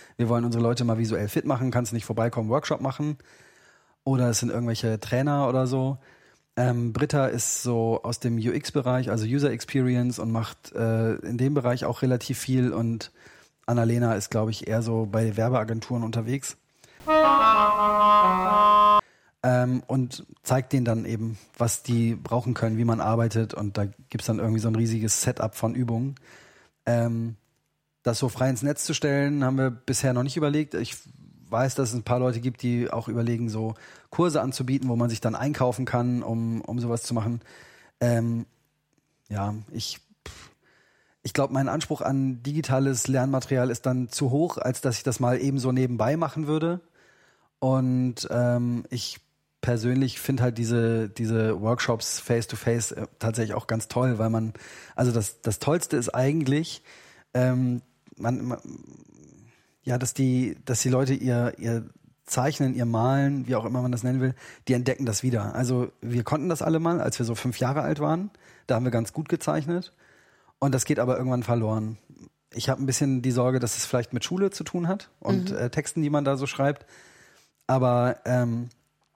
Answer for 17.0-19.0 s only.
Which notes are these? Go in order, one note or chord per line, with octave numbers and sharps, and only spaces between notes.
D#4
C#4
A3
G#3
G#3
G#3
G#3
F#3
G#3